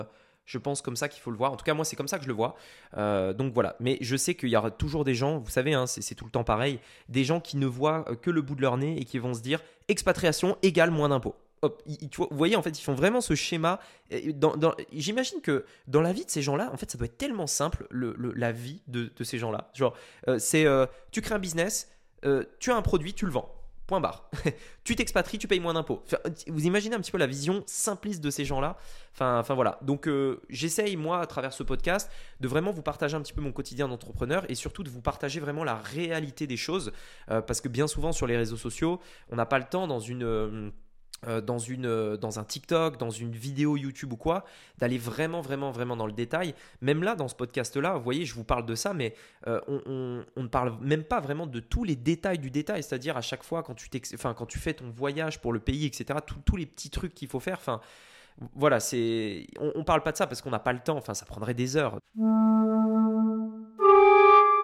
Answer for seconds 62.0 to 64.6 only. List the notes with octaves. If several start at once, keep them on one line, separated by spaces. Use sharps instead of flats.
A3
G4 G#4 D6